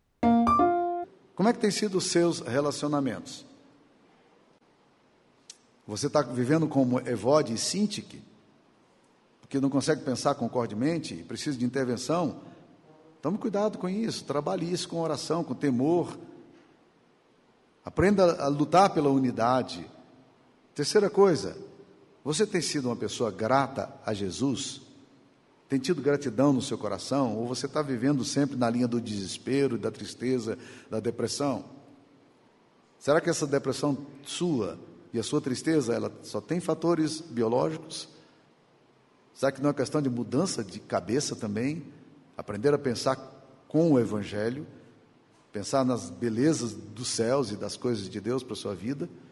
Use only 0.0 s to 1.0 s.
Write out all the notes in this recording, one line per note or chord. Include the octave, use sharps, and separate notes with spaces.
A#3
D6
F4